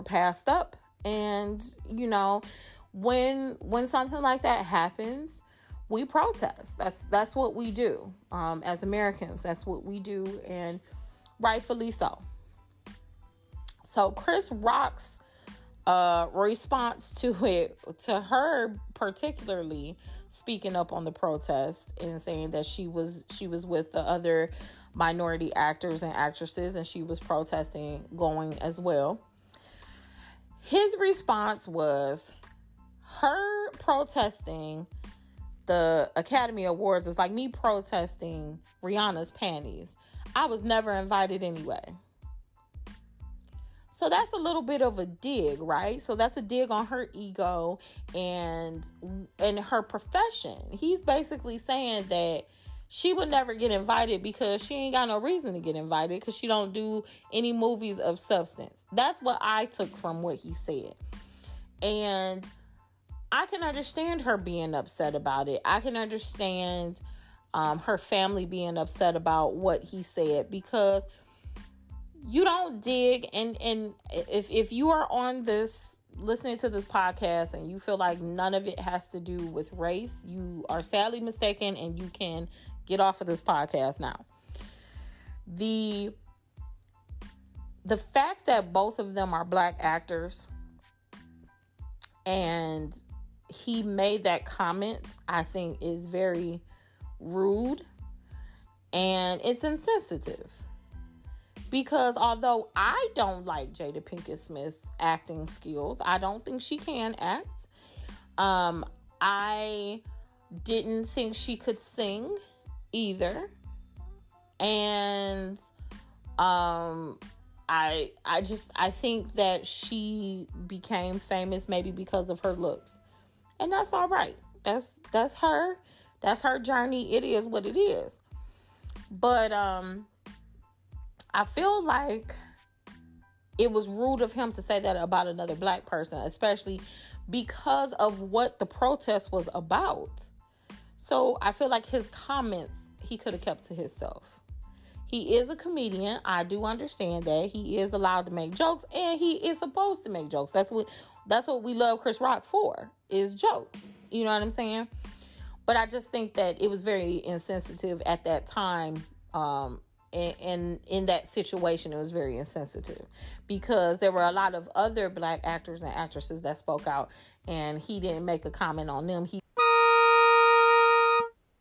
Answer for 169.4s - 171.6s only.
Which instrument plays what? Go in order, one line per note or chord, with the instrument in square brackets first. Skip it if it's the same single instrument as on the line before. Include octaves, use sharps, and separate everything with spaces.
[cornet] A#4 [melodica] D#6